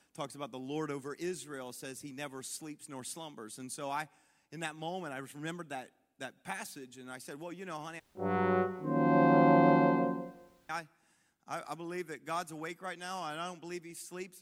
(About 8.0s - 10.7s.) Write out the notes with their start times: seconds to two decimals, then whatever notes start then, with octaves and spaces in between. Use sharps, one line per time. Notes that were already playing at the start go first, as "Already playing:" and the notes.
8.18 G2 F#3
8.82 D#3 F3 F#3 A#3 C#4 C5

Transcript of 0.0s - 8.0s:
talks about the Lord over Israel, says he never sleeps nor slumbers. And so I, in that moment, I remembered that, that passage and I said, Well, you know, honey,